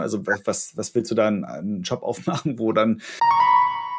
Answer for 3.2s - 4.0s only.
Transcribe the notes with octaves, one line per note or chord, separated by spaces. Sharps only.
A#5
C#6
B5